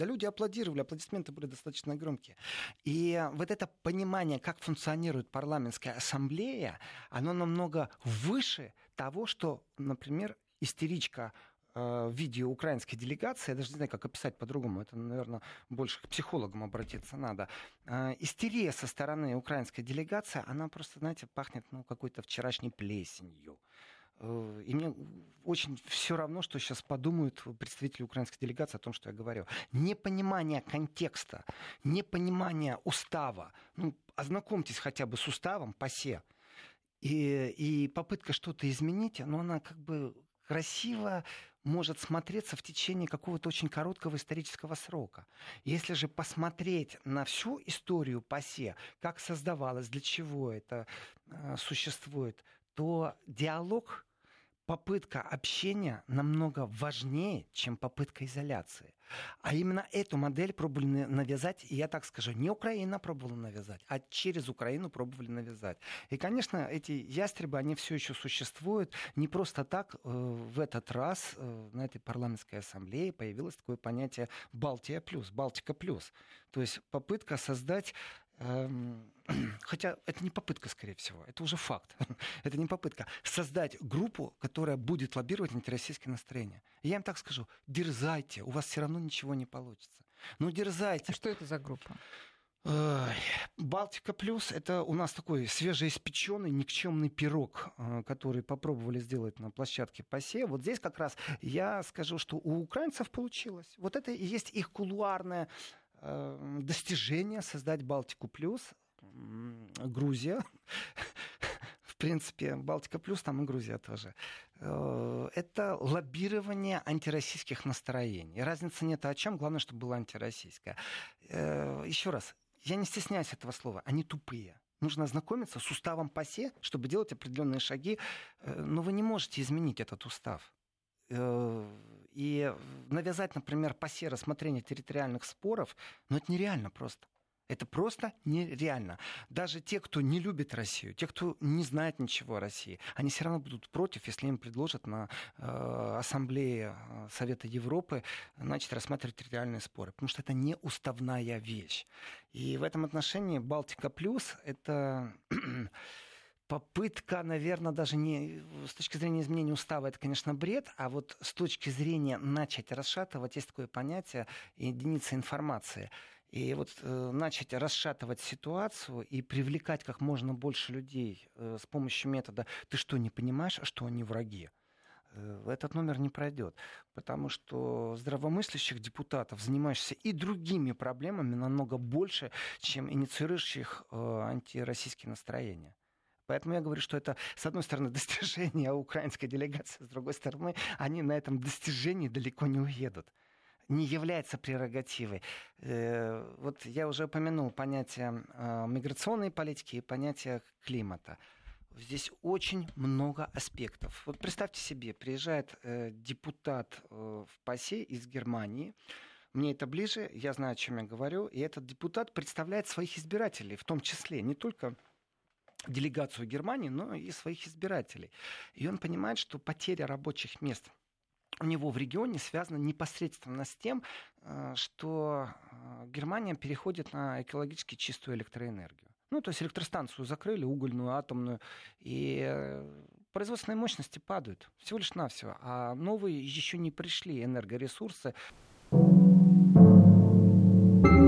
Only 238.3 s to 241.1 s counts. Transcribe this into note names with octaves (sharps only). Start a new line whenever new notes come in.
C#3 E3 F#3
G#2 C3 D#3 F3 F#3 A3
E2 E3 C#4 G4 E6 C7